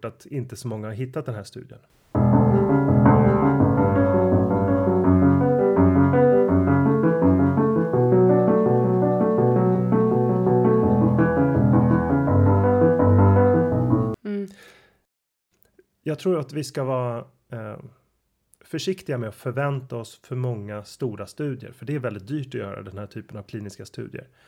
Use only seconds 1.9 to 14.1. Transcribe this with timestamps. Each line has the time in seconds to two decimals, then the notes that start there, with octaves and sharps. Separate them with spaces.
2.15 E1
2.33 D2
2.51 G3
2.69 C#3
2.88 E1
3.06 D2
3.23 G3
3.42 C#3
3.60 A1
3.77 G2
3.95 C#4
4.14 F#3
4.32 A1
4.50 G2
4.68 C#4
4.87 F#3
5.04 F#2
5.22 C#3
5.41 B3
5.59 G3
5.76 F#2
5.95 C#3
6.13 B3
6.31 G3
6.48 F#2
6.67 C#3
6.86 A3
7.03 E3
7.22 F#2
7.39 C#3
7.57 A3
7.76 E3
7.93 B2
8.12 F#3
8.29 D4
8.48 A3
8.66 B2
8.84 F#3
9.02 D4
9.21 A3
9.38 B2
9.56 F#3
9.75 B2
9.92 A3
10.11 B2
10.29 F#3
10.46 B2
10.64 A3
10.83 E1
11.01 E2
11.18 E3
11.37 C#3
11.55 E1
11.73 E2
11.91 E3
12.10 C#3
12.27 G1
12.46 G2
12.64 B3
12.81 E3
12.99 G1
13.18 G2
13.36 B3
13.54 E3
13.71 B1
13.90 A2